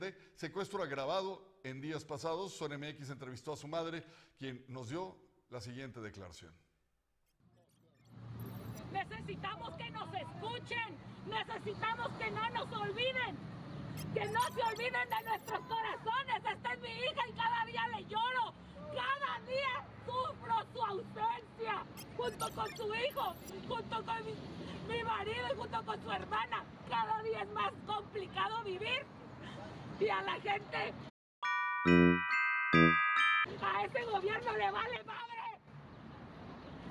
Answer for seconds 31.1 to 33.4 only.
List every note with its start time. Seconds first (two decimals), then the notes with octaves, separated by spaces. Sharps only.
31.43 B5 D6 F#6 A#6 D7
31.86 F2 E6 G6 B6 D#7 F#7
32.29 D#6 G6 C7 E7
32.73 E2 D#6 G#6 B6 D7 F7
33.16 E6 A6 D7 G7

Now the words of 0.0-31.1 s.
de secuestro agravado. En días pasados, Son MX entrevistó a su madre, quien nos dio la siguiente declaración. Necesitamos que nos escuchen Necesitamos que no nos olviden, que no se olviden de nuestros corazones. Esta es mi hija y cada día le lloro. Cada día sufro su ausencia junto con su hijo, junto con mi, marido y junto con su hermana. Cada día es más complicado vivir y a la gente,